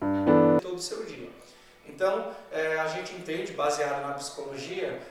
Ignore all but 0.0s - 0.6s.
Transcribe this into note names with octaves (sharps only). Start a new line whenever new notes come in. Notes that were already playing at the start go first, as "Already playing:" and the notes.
G2
E3 B3 D4 A4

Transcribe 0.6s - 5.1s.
todo o seu dia. Então, é, a gente entende, baseado na psicologia,